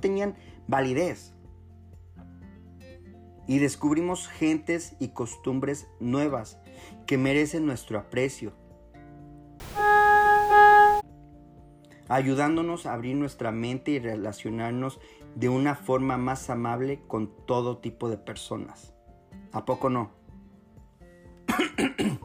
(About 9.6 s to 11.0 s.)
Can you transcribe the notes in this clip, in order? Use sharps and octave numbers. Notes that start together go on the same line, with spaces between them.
G#4
G#4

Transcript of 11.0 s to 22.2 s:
ayudándonos a abrir nuestra mente y relacionarnos de una forma más amable con todo tipo de personas. ¿A poco no?